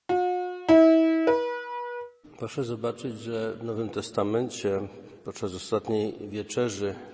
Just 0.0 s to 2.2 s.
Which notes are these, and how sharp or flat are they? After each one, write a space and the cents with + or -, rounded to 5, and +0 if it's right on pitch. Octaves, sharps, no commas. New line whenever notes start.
F#4 -45
E4 -30
B4 -35